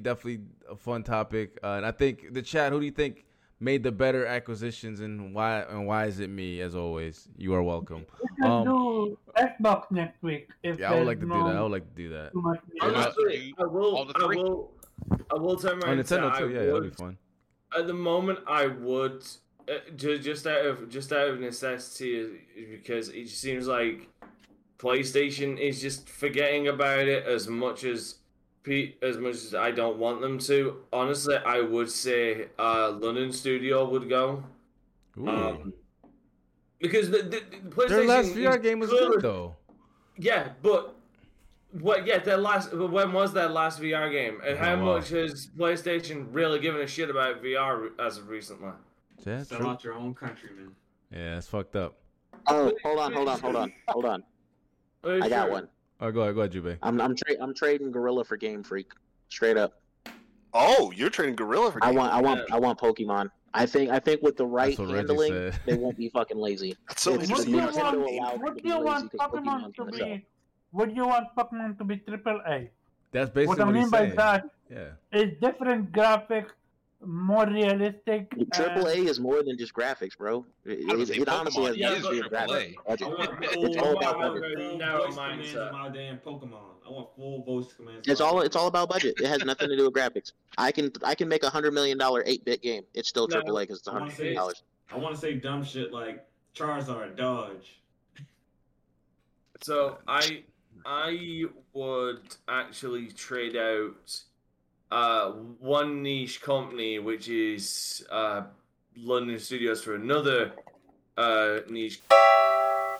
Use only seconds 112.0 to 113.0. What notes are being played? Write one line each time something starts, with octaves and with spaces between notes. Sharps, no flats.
G4 C#5 E5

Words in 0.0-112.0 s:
definitely a fun topic. Uh, and I think the chat. Who do you think made the better acquisitions, and why? And why is it me? As always, you are welcome. We can Um, do Xbox next week. If Yeah, I would like to do that. I would like to do that. Too much Yeah, news. Honestly, I will. I will. I will turn and say Nintendo I too. Yeah, that'd be would. fun. At the moment, I would uh, ju- just out of just out of necessity, because it seems like PlayStation is just forgetting about it as much as as much as I don't want them to. Honestly, I would say uh, London Studio would go. Um, because the, the, the PlayStation Their last VR game was good though. Yeah, but what? Yeah, that last. When was that last VR game? And how Oh, wow. much has PlayStation really given a shit about VR as of recently? Yeah, Sell true. out your own countrymen. Yeah, it's fucked up. Oh, hold on, hold on, hold on, hold on. Oh, I got one. All right, go ahead, go ahead, Jube. I'm I'm, tra- I'm trading Guerrilla for Game Freak. Straight up. oh, you're trading Guerrilla for I want I want I want Pokemon. I think I think with the right That's what Reggie handling, they won't be fucking lazy. That's so It's Would just you interesting. Nintendo want? allows them Would to be you lazy want 'cause Pokemon Pokemon's to be? Would you want Pokemon to be triple A? That's basically What what, I mean he's by saying. that Yeah, is different graphics, more realistic. Triple A is more than just graphics, bro. It, it, it honestly has yeah, nothing to do with graphics. A. Budget. I want It's all about budget. narrow mindset. my damn Pokemon. I want full voice commands. It's all it's all about budget. It has nothing to do with graphics. I can I can make a hundred million dollar eight bit game. It's still No, triple A because it's a I wanna hundred million say- dollars. I want to say dumb shit like Charizard dodge. So I I would actually trade out uh, one niche company, which is uh, London Studios, for another uh, niche